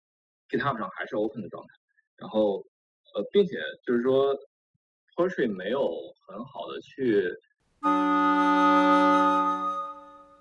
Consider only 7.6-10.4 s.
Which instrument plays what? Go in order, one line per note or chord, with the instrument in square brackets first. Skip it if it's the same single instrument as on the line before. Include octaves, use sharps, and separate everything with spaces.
[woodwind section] F#3 D4 D#6